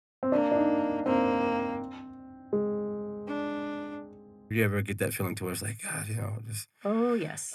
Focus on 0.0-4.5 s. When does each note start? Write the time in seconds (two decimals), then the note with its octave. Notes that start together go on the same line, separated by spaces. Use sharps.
0.23 C4
0.32 A#3 D4
0.52 D4
0.56 D#4
1.06 A#3 C4
2.53 G#3
3.27 D4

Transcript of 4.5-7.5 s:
You ever get that feeling to where it's like, God, you know, just Oh yes.